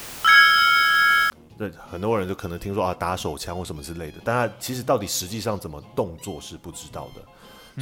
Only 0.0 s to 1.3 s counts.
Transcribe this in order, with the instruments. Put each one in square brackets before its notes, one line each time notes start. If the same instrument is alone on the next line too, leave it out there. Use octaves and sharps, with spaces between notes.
[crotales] E6 F6 G#6 C#7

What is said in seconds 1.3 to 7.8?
对，很多人就可能听说啊打手枪或什么之类的，但他其实到底实际上怎么动作是不知道的。